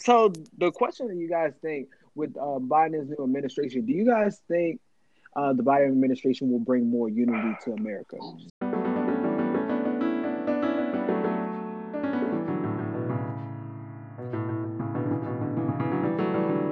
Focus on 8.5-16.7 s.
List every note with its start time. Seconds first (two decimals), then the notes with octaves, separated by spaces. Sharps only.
8.61 G3 B3
8.73 F#3 A3
8.84 G3 B3
8.96 B3 D4
9.08 A3 C#4
9.23 E3 G3
9.38 G3 B3
9.54 A3 C#4
9.69 B3 D4
9.85 B3 D4
10.00 C#4 E4
10.24 B3 D4
10.47 B3 D4
10.62 C#4 E4
10.77 B3 D4
10.93 G3 B3
11.09 F#3 A3
11.24 F#3 A3
11.94 D4
12.03 C#4
12.13 B3
12.22 A3
12.32 E3 G3
12.48 D3 F#3
12.64 A2
12.79 A2
12.94 B2
13.10 A2 C#3
14.18 B2
14.33 A2
14.49 A2
14.64 A2
14.79 A2 C#3
14.95 B2 D3
15.06 D3
15.11 C#3 E3
15.22 A2
15.26 B2
15.41 B2 D3
15.57 C#3 E3
15.68 C#3 E3
15.80 C#3 E3
15.92 D3 F#3
16.03 E3 G3
16.18 F#3 A3
16.34 E3 G3
16.49 D3 F#3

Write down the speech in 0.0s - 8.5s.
So the question that you guys think with uh, Biden's new administration, do you guys think uh, the Biden administration will bring more unity to America?